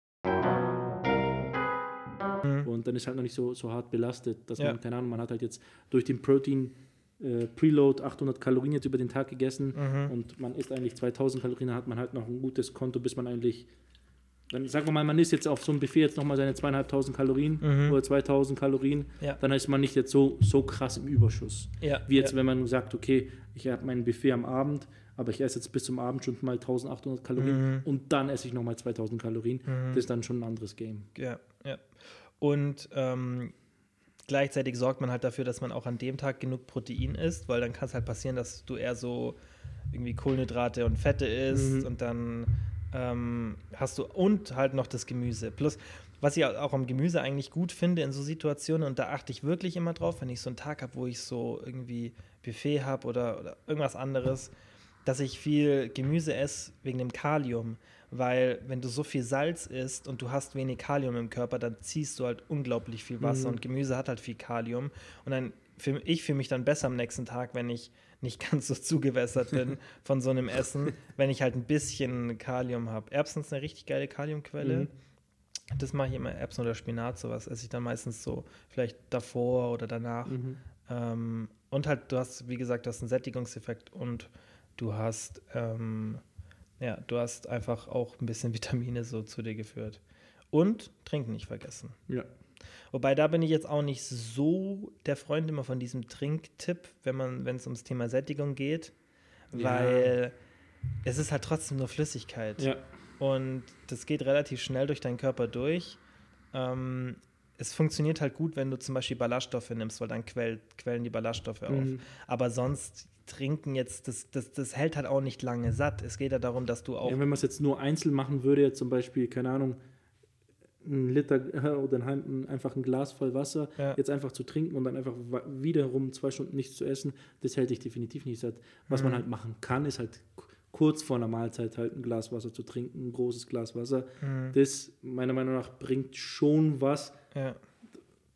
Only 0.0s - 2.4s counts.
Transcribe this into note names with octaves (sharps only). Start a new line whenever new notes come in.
F#2 E4 G5
B2 F3 F#3
C2 A#4 F5
C4 G#4 B4
G3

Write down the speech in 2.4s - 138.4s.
Und dann ist halt noch nicht so, so hart belastet, dass Mhm. Ja. man, keine Ahnung, man hat halt jetzt durch den Protein äh, Preload 800 Kalorien jetzt über den Tag gegessen Mhm. und man isst eigentlich 2000 Kalorien, dann hat man halt noch ein gutes Konto, bis man eigentlich, dann sagen wir mal, man isst jetzt auf so einem Buffet jetzt nochmal seine zweieinhalbtausend Kalorien Mhm. oder 2000 Kalorien, Ja. dann ist man nicht jetzt so, so krass im Überschuss. Ja, Wie jetzt, wenn man sagt, okay, ich habe mein Buffet am Abend, aber ich esse jetzt bis zum Abend schon mal 1800 Kalorien Mhm. und dann esse ich nochmal 2000 Kalorien. Das ist dann schon ein anderes Game. Ja, ja. Und ähm, gleichzeitig sorgt man halt dafür, dass man auch an dem Tag genug Protein isst, weil dann kann es halt passieren, dass du eher so irgendwie Kohlenhydrate und Fette isst Mhm. und dann ähm, hast du und halt noch das Gemüse. Plus, was ich auch am Gemüse eigentlich gut finde in so Situationen, und da achte ich wirklich immer drauf, wenn ich so einen Tag habe, wo ich so irgendwie Buffet habe oder, oder irgendwas anderes, dass ich viel Gemüse esse wegen dem Kalium, weil wenn du so viel Salz isst und du hast wenig Kalium im Körper, dann ziehst du halt unglaublich viel Wasser Mhm. und Gemüse hat halt viel Kalium und dann fühl, ich fühle mich dann besser am nächsten Tag, wenn ich nicht ganz so zugewässert bin von so einem Essen, wenn ich halt ein bisschen Kalium habe. Erbsen ist eine richtig geile Kaliumquelle. Mhm. Das mache ich immer Erbsen oder Spinat, sowas esse ich dann meistens so vielleicht davor oder danach. Mhm. Ähm, und halt, du hast, wie gesagt, du hast einen Sättigungseffekt und du hast, ähm, ja, du hast einfach auch ein bisschen Vitamine so zu dir geführt. Und trinken nicht vergessen. Ja. Wobei da bin ich jetzt auch nicht so der Freund immer von diesem Trinktipp, wenn man, wenn es ums Thema Sättigung geht, Ja. weil es ist halt trotzdem nur Flüssigkeit. Ja. Und das geht relativ schnell durch deinen Körper durch. Ähm, es funktioniert halt gut, wenn du zum Beispiel Ballaststoffe nimmst, weil dann quell, quellen die Ballaststoffe auf. Mhm. Aber sonst trinken jetzt, das, das, das hält halt auch nicht lange satt. Es geht ja darum, dass du auch. Ja, wenn man es jetzt nur einzeln machen würde, jetzt zum Beispiel, keine Ahnung, ein Liter äh, oder ein, einfach ein Glas voll Wasser, Ja. jetzt einfach zu trinken und dann einfach wiederum zwei Stunden nichts zu essen, das hält dich definitiv nicht satt. Was Mhm. man halt machen kann, ist halt kurz vor einer Mahlzeit halt ein Glas Wasser zu trinken, ein großes Glas Wasser. Mhm. Das meiner Meinung nach bringt schon was ja,